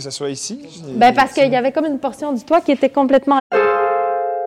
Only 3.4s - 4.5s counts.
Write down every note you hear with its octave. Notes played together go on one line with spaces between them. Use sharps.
G#4 A4 C5 F5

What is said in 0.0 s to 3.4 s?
ce soit ici? ben parce qu'il y avait comme une portion du toit qui était complètement